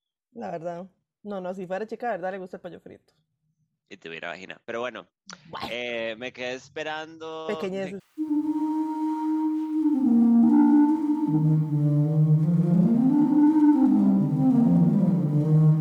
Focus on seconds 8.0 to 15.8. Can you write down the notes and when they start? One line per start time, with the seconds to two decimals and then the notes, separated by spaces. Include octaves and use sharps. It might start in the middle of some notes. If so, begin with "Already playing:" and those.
8.18 D#4
8.29 D4
8.41 D#4
9.73 D#4
9.82 D4
9.93 C4
10.02 A#3
10.43 D#4
10.50 D4
10.89 D#4
11.03 D#4
11.15 D4
11.28 D#3
11.41 D#3
11.67 D3
12.05 D#3
12.39 D#3
12.44 F3
12.54 D#3
12.63 F3
12.74 G#3
12.83 A#3
12.96 C4
13.09 D4
13.22 D#4
13.35 D4
13.47 D#4
13.60 D4
13.74 C4
13.86 G#3
13.99 G3
14.19 D3
14.28 D#3
14.37 C4
14.51 A#3
14.63 F3
14.77 D#3
14.88 G#3
14.94 G3
15.01 F3
15.08 D#3
15.15 D3
15.28 D3
15.41 D#3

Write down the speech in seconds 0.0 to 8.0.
La verdad. No, no, si fuera chica, verdad le gusta el pollo frito. y tuviera vagina. Pero bueno, eh, me quedé esperando. Me, Pequeñeces.